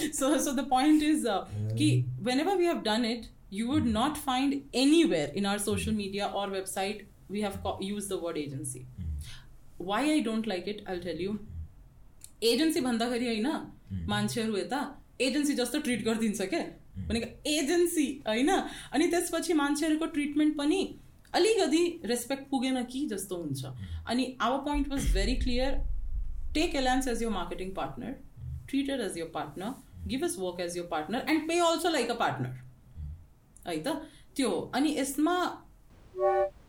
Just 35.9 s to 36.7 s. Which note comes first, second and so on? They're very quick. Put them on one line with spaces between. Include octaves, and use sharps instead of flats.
F#4 D5 G5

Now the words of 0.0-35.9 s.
So so the point is कि whenever we have done it you would not find anywhere in our social media or website we have used the word agency. Why i don't like it i'll tell you. Agency भन्दाखेरि होइन मान्छेहरू यता agency जस्तो treat गरिदिन्छ क्या भनेको agency होइन? अनि त्यसपछि मान्छेहरूको ट्रिटमेन्ट पनि अलिकति रेस्पेक्ट पुगेन कि जस्तो हुन्छ। अनि our point was very clear take Alliance as your marketing partner treated as your partner give us work as your partner and pay also like a partner है त? त्यो अनि यसमा